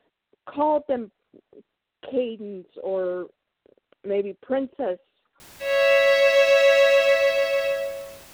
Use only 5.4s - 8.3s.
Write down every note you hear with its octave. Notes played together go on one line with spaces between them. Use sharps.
C#5 E5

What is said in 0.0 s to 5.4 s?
called them Cadance or maybe Princess